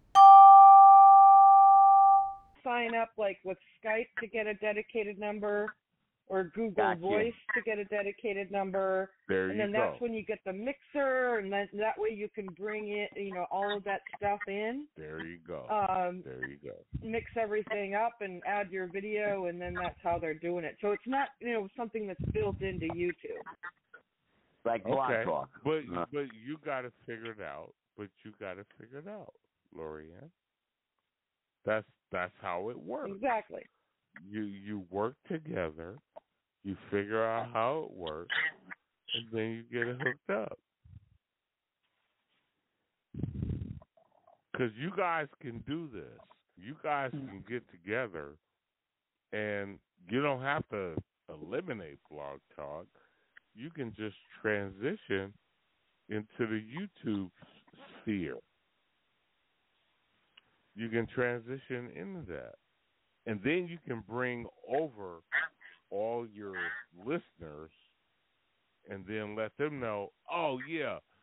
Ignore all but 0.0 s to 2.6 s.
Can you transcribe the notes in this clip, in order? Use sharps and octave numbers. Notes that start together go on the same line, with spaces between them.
G5 D6